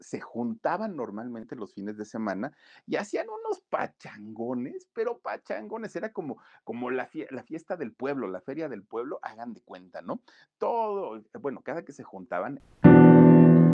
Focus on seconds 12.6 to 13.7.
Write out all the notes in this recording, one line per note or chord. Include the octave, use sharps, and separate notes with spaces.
F2 B2 E3 B3 D4